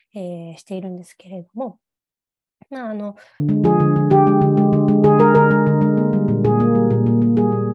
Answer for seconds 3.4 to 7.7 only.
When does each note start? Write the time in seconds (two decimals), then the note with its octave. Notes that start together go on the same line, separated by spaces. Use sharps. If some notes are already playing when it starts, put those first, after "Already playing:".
Already playing: D3
3.49 G#3
3.64 F3 G#4
3.80 D3
3.96 D3
4.10 D3 G4
4.27 G#3
4.41 D3
4.57 G#3
4.73 D3
4.88 G#3
5.04 D3 G#4
5.19 G#3 A#4
5.35 D3 A#4
5.51 G#3
5.67 D3
5.81 G#3
5.97 A#3
6.13 G3
6.28 A#2
6.45 A#2 G#4
6.60 A#3
6.75 G3
6.90 A#2
7.07 A#2
7.22 A#3
7.37 G3 G#4
7.52 A#2